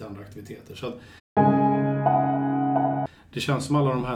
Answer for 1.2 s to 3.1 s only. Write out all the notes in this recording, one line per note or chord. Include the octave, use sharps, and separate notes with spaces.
C#3 G#3 G#5
F#5
F#5